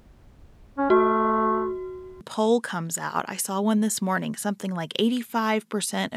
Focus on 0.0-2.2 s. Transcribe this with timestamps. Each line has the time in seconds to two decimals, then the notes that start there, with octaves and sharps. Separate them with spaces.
0.78 C#4
0.90 A3 F#4